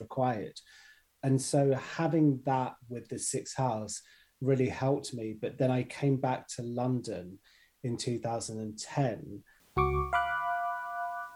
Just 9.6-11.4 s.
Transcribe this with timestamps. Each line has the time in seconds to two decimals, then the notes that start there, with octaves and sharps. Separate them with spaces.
9.76 C#2 F#4 C#6 D6
10.13 F5 B5 D6 F#6